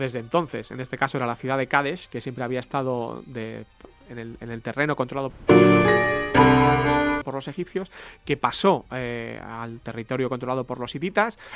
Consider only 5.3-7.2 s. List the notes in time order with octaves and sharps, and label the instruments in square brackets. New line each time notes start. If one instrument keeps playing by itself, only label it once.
[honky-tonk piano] A#2 D3 F#3 [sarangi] D5
[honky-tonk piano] G#4 A#6
[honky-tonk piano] C2 B5 [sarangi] D3
[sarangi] D4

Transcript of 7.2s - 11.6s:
por los egipcios, que pasó eh, al territorio controlado por los hititas,